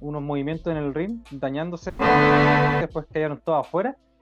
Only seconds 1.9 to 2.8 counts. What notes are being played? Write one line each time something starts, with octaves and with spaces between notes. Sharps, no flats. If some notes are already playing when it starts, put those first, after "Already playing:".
D3 A3 B3